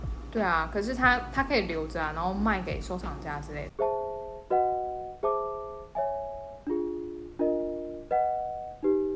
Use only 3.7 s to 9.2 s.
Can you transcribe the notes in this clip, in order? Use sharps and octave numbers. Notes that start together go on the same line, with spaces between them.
G#4 C5 E5 A5
F#4 B4 D#5 F#5
G#4 C5 E5 A5 D6
C#5 E5 G#5
D4 F4 G#4
D4 F4 A#4 D#5
B4 D#5 F#5
D#4 G4 B4